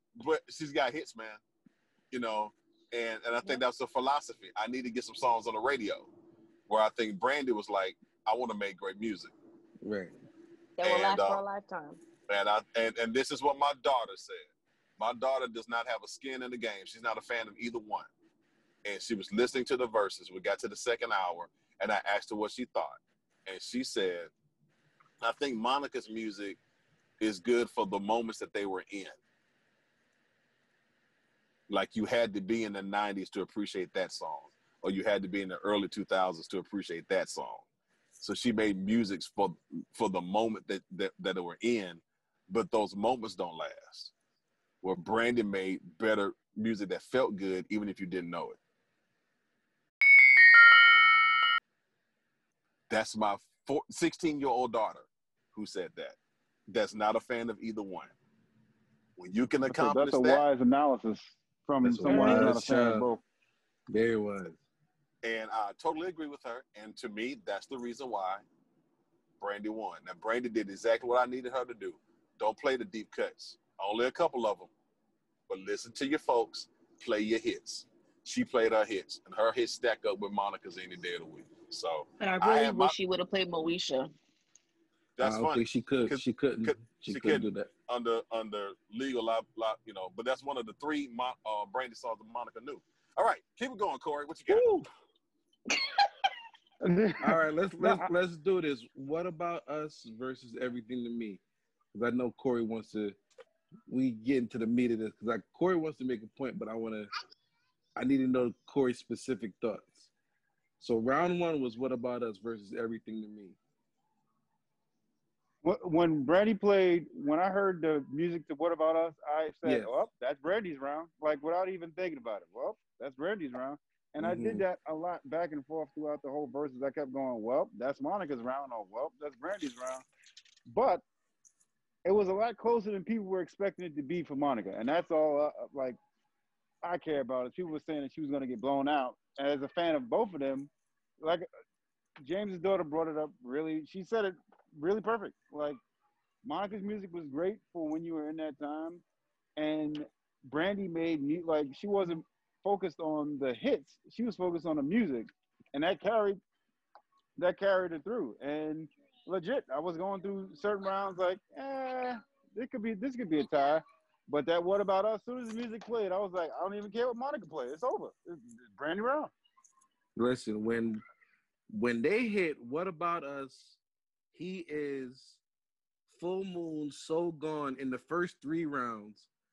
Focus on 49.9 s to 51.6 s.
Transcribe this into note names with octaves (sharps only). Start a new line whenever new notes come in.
C#7
C7
A#6
F6
E6
E6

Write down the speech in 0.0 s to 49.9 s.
But she's got hits, man. You know, and and I think that's a philosophy. I need to get some songs on the radio. Where I think Brandy was like, I want to make great music, right. That will And, last for uh, a lifetime. and I and and this is what my daughter said. My daughter does not have a skin in the game. She's not a fan of either one. And she was listening to the Verzuz. We got to the second hour, and I asked her what she thought, and she said, "I think Monica's music is good for the moments that they were in." like you had to be in the 90s to appreciate that song or you had to be in the early 2000s to appreciate that song. So she made music for for the moment that that, that they were in but those moments don't last. Where Brandy made better music that felt good even if you didn't know it.